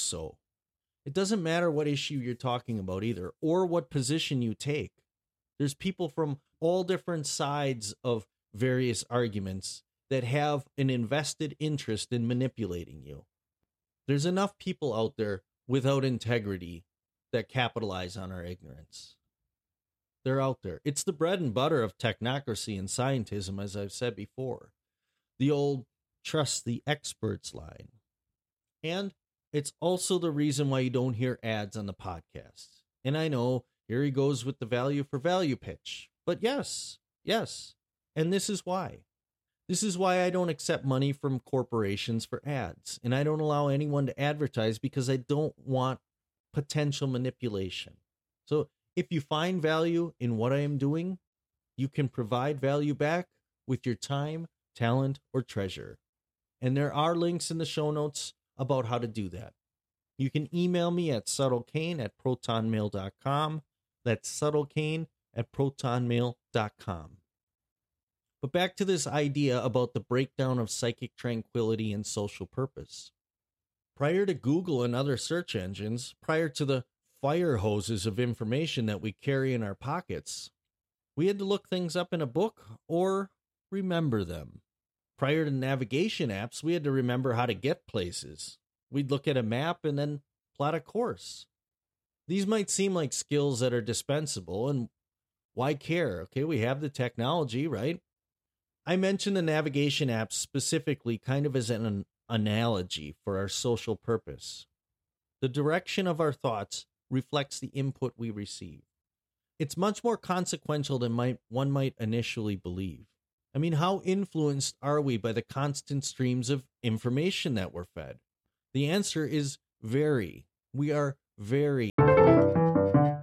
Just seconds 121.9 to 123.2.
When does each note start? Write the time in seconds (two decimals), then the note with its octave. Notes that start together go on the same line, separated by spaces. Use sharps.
121.98 D2 A4
122.08 C5
122.17 C3 E3 A4
122.27 E4
122.37 G2
122.55 E3
122.75 G2
122.94 D3